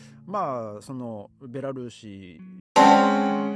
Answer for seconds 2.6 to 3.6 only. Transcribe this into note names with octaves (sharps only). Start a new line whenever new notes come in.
G#3 C4 C#4 D5 F#5 A5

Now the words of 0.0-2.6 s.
まあそのベラルーシ